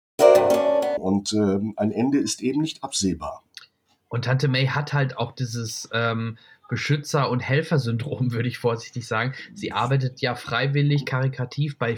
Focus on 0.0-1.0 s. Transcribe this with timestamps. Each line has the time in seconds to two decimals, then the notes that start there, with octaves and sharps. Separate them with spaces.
0.19 E4 F#4 A#4 C5 D5
0.35 G2 C3
0.50 C#4 D4
0.82 B3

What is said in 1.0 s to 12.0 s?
Und äh, ein Ende ist eben nicht absehbar. Und Tante May hat halt auch dieses ähm, Beschützer- und Helfersyndrom, würde ich vorsichtig sagen. Sie arbeitet ja freiwillig karikativ bei mhm.